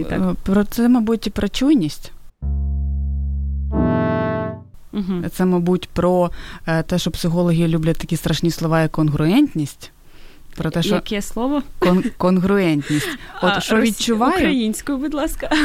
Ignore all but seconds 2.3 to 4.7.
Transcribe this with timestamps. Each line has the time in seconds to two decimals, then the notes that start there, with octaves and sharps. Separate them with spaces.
2.42 C#2
3.73 B1 E2 G2 A3